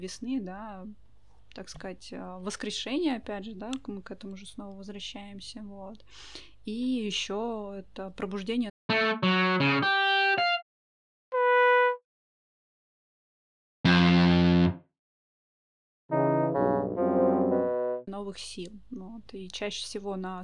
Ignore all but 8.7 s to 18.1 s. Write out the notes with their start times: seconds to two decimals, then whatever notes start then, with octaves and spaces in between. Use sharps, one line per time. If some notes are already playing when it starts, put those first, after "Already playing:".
8.90 A3
9.23 F#3
9.60 C#3
9.83 G4
10.38 F5
11.34 B4
13.85 F2
16.11 C#3 E3 D#4
16.54 B1 G2 C#3
16.97 F#2 F3 G3 C4
17.51 B2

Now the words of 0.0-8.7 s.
весны, да, так сказать, а, воскрешение, опять же, да, мы к этому же снова возвращаемся, вот. И еще это пробуждение